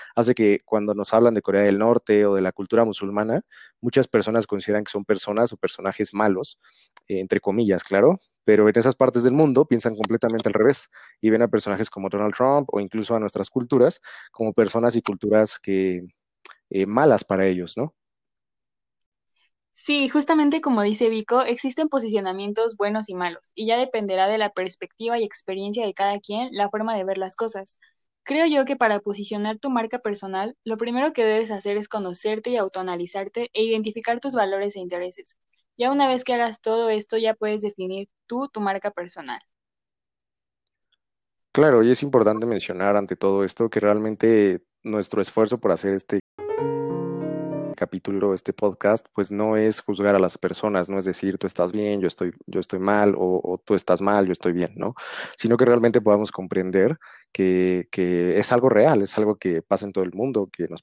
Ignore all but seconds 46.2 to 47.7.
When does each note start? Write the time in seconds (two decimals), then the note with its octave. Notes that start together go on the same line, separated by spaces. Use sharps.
46.39 G#4
46.49 A4
46.58 C#3 A#4
46.90 F3
47.21 D#4
47.51 C#3 D5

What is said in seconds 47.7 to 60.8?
capítulo, este podcast, pues no es juzgar a las personas, no es decir tú estás bien, yo estoy, yo estoy mal, o, tú estás mal, yo estoy bien, ¿no? Sino que realmente podamos comprender que, que es algo real, es algo que pasa en todo el mundo, que nos